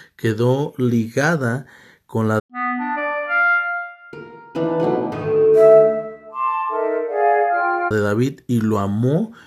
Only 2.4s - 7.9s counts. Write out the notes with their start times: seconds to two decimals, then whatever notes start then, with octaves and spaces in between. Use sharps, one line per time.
2.52 B3
2.79 D4
2.97 D5
3.27 F5
4.13 A#4
4.55 E3 D4 D#4 B4
4.80 B2 F#3 A3 B4
5.12 D2 D#3 A3
5.55 E5
6.31 A5 C6 D6
6.70 D#4 A4 A#4 E5
7.07 G#4 D5 F5 F#5
7.51 F4 G5 F6